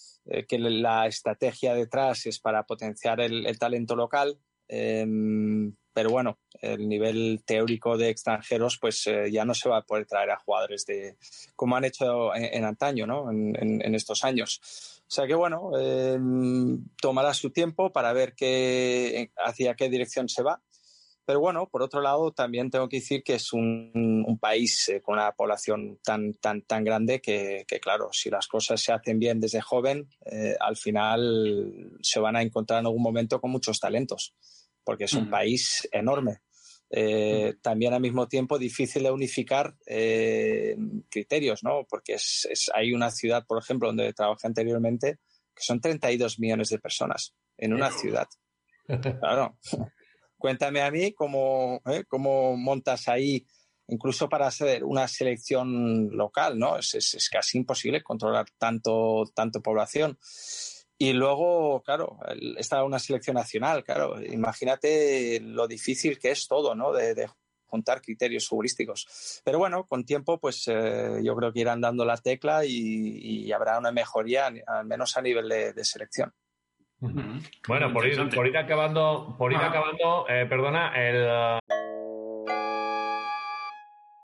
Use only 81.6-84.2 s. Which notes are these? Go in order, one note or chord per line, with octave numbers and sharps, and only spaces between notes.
A2 D#5 F5 C#6
C5 F#5 G#5 D6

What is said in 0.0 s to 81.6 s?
que la estrategia detrás es para potenciar el, talento local, em, pero bueno, el nivel teórico de extranjeros, pues ya no se va a poder traer a jugadores de como han hecho en, antaño, ¿no? En, estos años. O sea que bueno, em, tomará su tiempo para ver qué, hacia qué dirección se va pero bueno, por otro lado, también tengo que decir que es un, país eh, con una población tan, tan, tan grande que, claro, si las cosas se hacen bien desde joven, eh, al final se van a encontrar en algún momento con muchos talentos, porque es un país enorme. Eh, también al mismo tiempo difícil de unificar criterios, ¿no? Porque es, hay una ciudad, por ejemplo, donde trabajé anteriormente, que son 32 millones de personas en una ciudad. Claro. Cuéntame a mí cómo, ¿eh? cómo montas ahí, incluso para hacer una selección local, ¿no? Es, casi imposible controlar tanto, tanto población. Y luego, claro, está una selección nacional, claro. Imagínate lo difícil que es todo, ¿no? De, juntar criterios futbolísticos. Pero bueno, con tiempo, pues eh, yo creo que irán dando la tecla y, habrá una mejoría, al menos a nivel de selección. Bueno, por ir, por ir, acabando, por ir acabando eh, perdona, el,